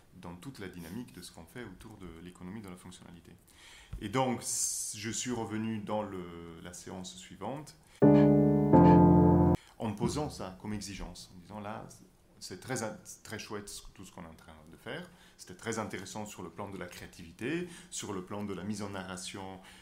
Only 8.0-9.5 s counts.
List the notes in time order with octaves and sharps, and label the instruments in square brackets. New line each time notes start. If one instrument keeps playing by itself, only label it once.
[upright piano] D2 D3 G#3 D4
F1 F2 D3 F3